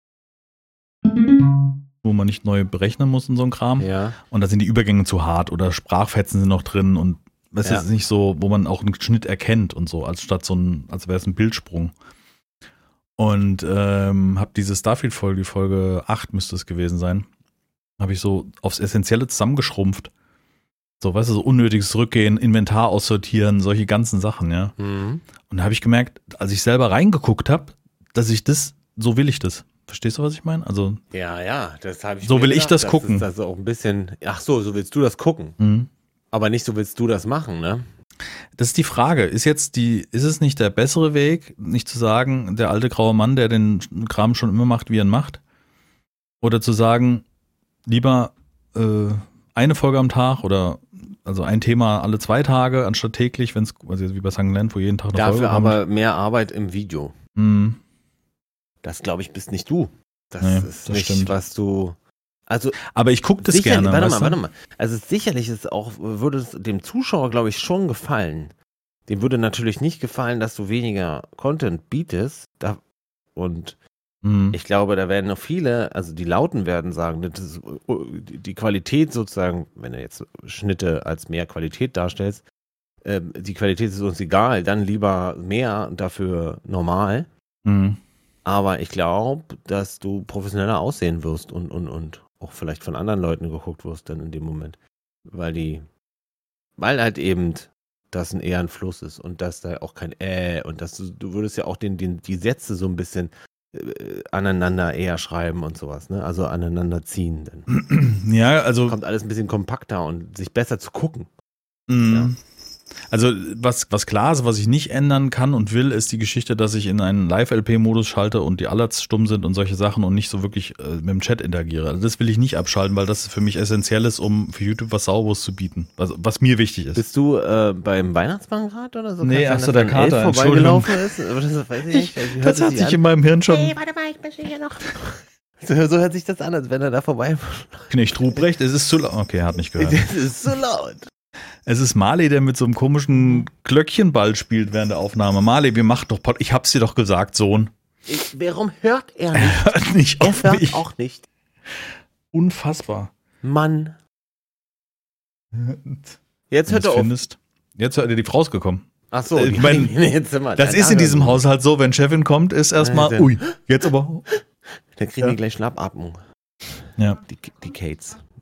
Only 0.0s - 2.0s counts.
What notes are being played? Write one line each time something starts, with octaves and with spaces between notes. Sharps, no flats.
A3
A#3
C#4
C#3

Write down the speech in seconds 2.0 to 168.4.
wo man nicht neu berechnen muss und so ein Kram. Ja. Und da sind die Übergänge zu hart oder Sprachfetzen sind noch drin und es Ja. ist nicht so, wo man auch einen Schnitt erkennt und so, als statt so ein, als wäre es ein Bildsprung. Und ähm, habe diese Starfield-Folge, die Folge 8 müsste es gewesen sein, habe ich so aufs Essentielle zusammengeschrumpft. So, weißt du, so unnötiges Rückgehen, Inventar aussortieren, solche ganzen Sachen, ja. Mhm. Und da habe ich gemerkt, als ich selber reingeguckt habe, dass ich das, so will ich das. Verstehst du, was ich meine? Also, Ja, ja, das habe ich So will ich gedacht, das dass gucken. es Also auch ein bisschen, ach so, so willst du das gucken. mh. Aber nicht so willst du das machen, ne? Das ist die Frage. Ist jetzt die, ist es nicht der bessere Weg, nicht zu sagen, der alte graue Mann, der den Kram schon immer macht, wie er ihn macht? Oder zu sagen, lieber äh, eine Folge am Tag oder also ein Thema alle zwei Tage, anstatt täglich, wenn es, also wie bei. Land, wo jeden Tag eine Folge Dafür aber mehr Arbeit im Video. Mhm. Das glaube ich bist nicht du. Das Nee, ist das nicht, stimmt. was du. Also Aber ich gucke das sicherlich, gerne. warte mal, warte mal. Also sicherlich ist auch, würde es dem Zuschauer, glaube ich, schon gefallen. Dem würde natürlich nicht gefallen, dass du weniger Content bietest. Da, und Mhm. ich glaube, da werden noch viele, also die Lauten werden sagen, das ist, die die Qualität sozusagen, wenn du jetzt Schnitte als mehr Qualität darstellst, ähm, die Qualität ist uns egal, dann lieber mehr und dafür normal. Mhm. Aber ich glaube, dass du professioneller aussehen wirst und, und, und auch vielleicht von anderen Leuten geguckt wirst dann in dem Moment. Weil die, weil halt eben das ein eher ein Fluss ist und dass da auch kein äh und dass du, du würdest ja auch den, den, die Sätze so ein bisschen äh, aneinander eher schreiben und sowas, ne? Also aneinander ziehen. Dann Ja, also kommt alles ein bisschen kompakter und sich besser zu gucken. Mhm. Also was, was klar ist, was ich nicht ändern kann und will, ist die Geschichte, dass ich in einen Live-LP-Modus schalte und die Alerts stumm sind und solche Sachen und nicht so wirklich äh, mit dem Chat interagiere. Also das will ich nicht abschalten, weil das für mich essentiell ist, um für YouTube was Sauberes zu bieten, was, was mir wichtig ist. Bist du äh, beim Weihnachtsmann gerade oder so? Nee, Kann ach sein, so, dass der Kater, vorbeigelaufen ist? Das weiß ich nicht. Hört das es hat sich an? in meinem Hirn schon warte mal, ich bin hier noch. So, so hört sich das an, als wenn er da vorbei Knecht Ruprecht. Es ist zu laut. Okay, er hat nicht gehört. Das ist so laut. Es ist Marley, der mit so einem komischen Glöckchenball spielt während der Aufnahme. Marley, wir machen doch Pod Ich hab's dir doch gesagt, Sohn. Ich, warum hört er nicht? Hört nicht Er auf hört mich. auch nicht. Unfassbar. Mann. Jetzt hört er auf. findest. Jetzt hört er die Frau ist gekommen. Ach so, Äh, ich mein, sind wir Das da. ist in diesem Haushalt so, wenn Chefin kommt, ist erstmal, ui, jetzt aber. Da kriegen Ja. die gleich Schnappatmung. Ja. Die, die Kates.